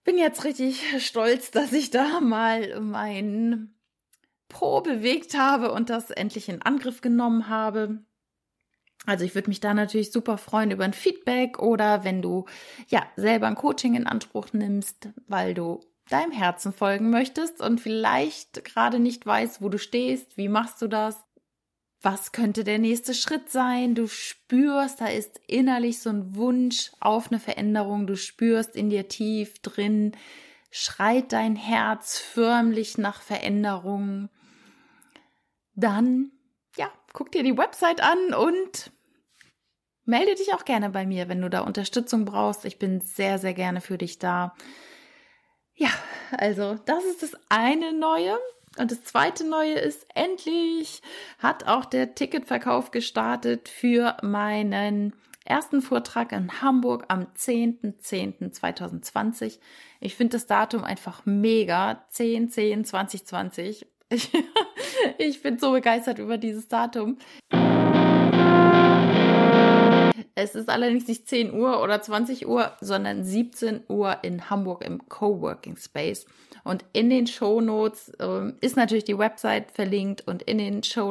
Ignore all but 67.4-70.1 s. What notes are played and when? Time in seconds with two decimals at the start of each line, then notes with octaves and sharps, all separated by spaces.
67.53 A#2 F3 C4 D#4 G4
67.93 A#2 F3 C4 G4
68.32 A#2 F3 C4 F4 G4
68.72 A#2 F3 C4 G4
69.12 F3 G#3 A#3 C4
69.52 F3 G#3 C4
69.91 F3 G#3 C4